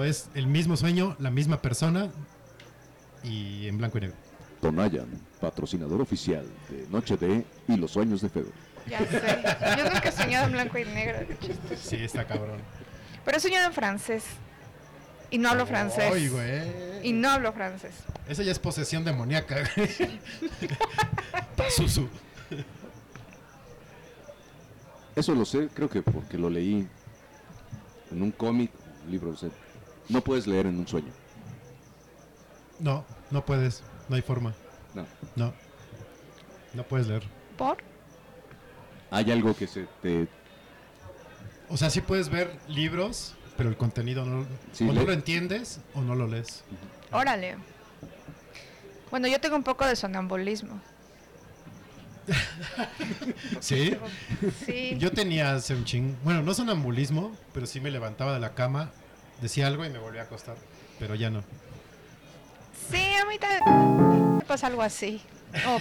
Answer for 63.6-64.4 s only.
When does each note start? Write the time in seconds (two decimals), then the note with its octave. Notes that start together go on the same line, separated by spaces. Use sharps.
63.61 A5
63.66 C3 D#3 G3 G#5
63.98 C#3 F3 A3